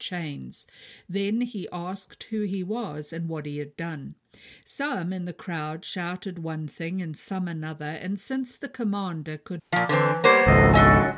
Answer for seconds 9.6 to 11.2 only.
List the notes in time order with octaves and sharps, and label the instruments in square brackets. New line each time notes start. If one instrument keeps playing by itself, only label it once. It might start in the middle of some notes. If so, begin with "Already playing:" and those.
[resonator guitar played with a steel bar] A#2 F3
[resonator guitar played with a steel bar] D3 C4 [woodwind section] E3
[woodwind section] G3 G4 C#5 [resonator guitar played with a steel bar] A#3 B3 C5
[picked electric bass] G#1 C#2 [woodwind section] A4 D#5
[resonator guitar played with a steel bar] F#3 D#5 G#5 [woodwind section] A4